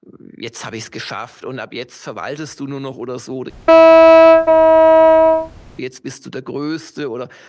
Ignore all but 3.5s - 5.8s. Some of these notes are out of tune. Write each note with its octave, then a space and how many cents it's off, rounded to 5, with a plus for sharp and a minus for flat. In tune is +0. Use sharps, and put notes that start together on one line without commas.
E4 -20
E4 -45